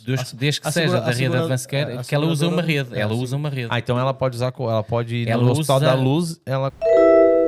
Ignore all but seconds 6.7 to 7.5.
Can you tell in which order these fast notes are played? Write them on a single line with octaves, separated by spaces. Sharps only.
E5 A#4 B4 G4 E4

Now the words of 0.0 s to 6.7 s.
Desde, desde que a seja da rede Advance Care, que ela usa uma rede. é, Ela a usa uma rede. Ah, então ela pode usar, ela pode ir Ela no Hospital usa- da Luz, ela